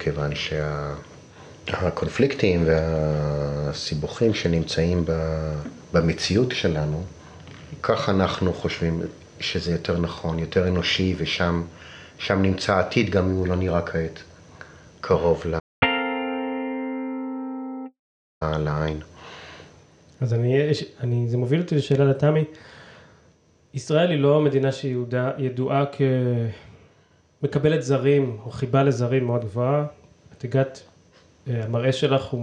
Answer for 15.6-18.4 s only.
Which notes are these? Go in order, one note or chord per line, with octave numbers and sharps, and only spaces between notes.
C4 A4 A#4 F5 A#5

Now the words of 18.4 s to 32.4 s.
לעין. אז אני, אני, זה מוביל אותי לשאלה לתמי. ישראל היא לא מדינה שידועה כמקבלת זרים, או חיבה לזרים מאוד גבוהה. את הגעת, אה, המראה שלך הוא